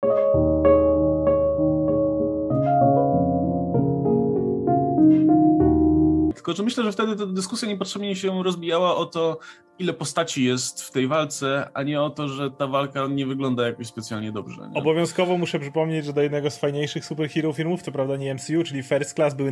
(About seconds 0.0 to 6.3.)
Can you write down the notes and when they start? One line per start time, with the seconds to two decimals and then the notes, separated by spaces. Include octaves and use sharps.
0.03 G#3 C#5
0.10 D#5
0.17 C#5
0.34 D#2
0.65 G#3 C#5
0.95 D#3
1.26 G#3 C#5
1.58 D#3
1.88 G#3 C#5
2.20 G#3
2.50 C#3 D#5
2.66 F5
2.81 C#3 C#5
2.97 B4
3.12 F2
3.43 F3
3.74 C#3 A#4
4.05 A#3 G#4
4.36 A#3 F#4
4.67 C#3 F4
4.98 F#3 D#4
5.29 D#3 F4
5.60 D#2 F#4
5.91 D#3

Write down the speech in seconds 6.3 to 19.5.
Tylko, że myślę, że wtedy ta dyskusja niepotrzebnie się rozbijała o to, ile postaci jest w tej walce, a nie o to, że ta walka nie wygląda jakoś specjalnie dobrze. Nie? Obowiązkowo muszę przypomnieć, że do jednego z fajniejszych superhero filmów, to prawda nie MCU, czyli First Class, były